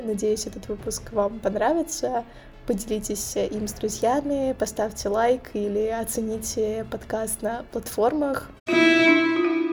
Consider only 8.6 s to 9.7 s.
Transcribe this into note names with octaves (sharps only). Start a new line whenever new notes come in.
E4 F4
D4
F4
E4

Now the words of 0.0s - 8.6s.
Надеюсь, этот выпуск вам понравится поделитесь им с друзьями, поставьте лайк или оцените подкаст на платформах.